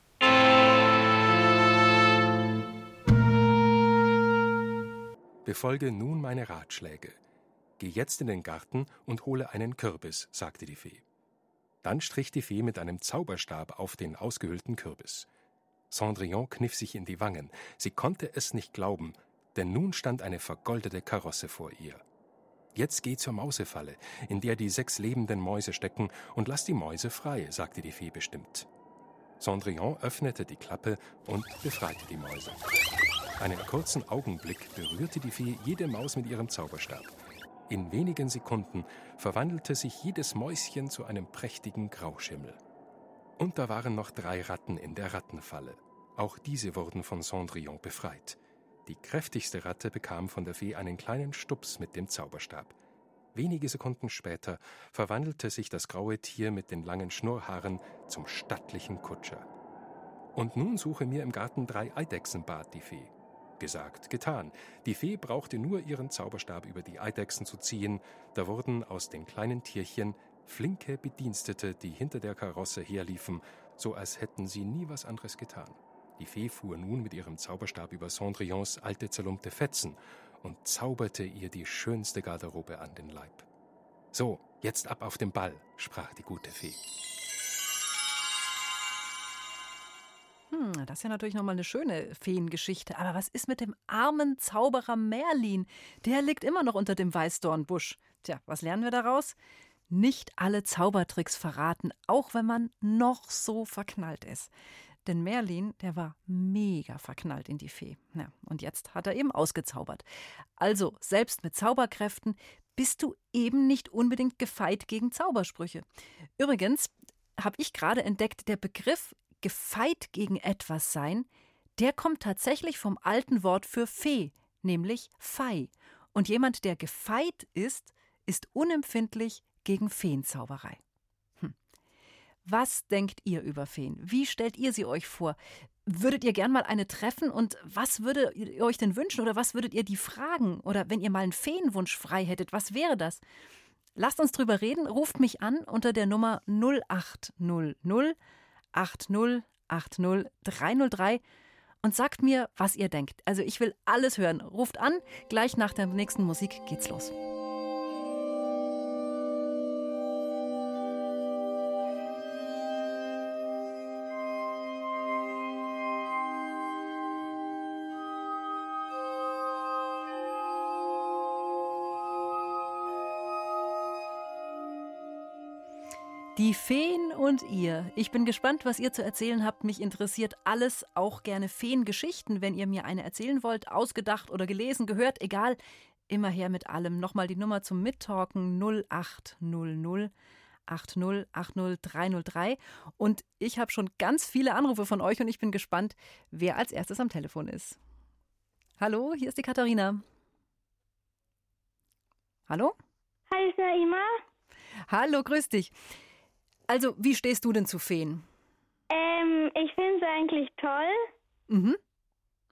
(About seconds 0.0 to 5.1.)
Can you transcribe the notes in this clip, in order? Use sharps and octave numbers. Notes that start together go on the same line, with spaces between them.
A2 C4 F4 A4
F3
A#2 A3 A#4